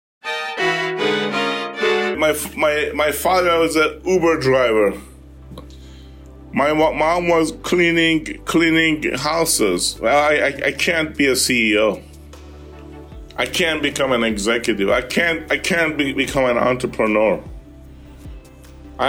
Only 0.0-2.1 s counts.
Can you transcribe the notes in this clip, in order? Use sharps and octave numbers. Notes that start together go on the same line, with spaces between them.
A#4 D#5 G5 A5
E3 E4 F#4 F5 B5
D3 G#3 D#4 G#4 B4 F#5
C#4 F4 A#4 D#5
G#3 F#4 A4 D5 F#5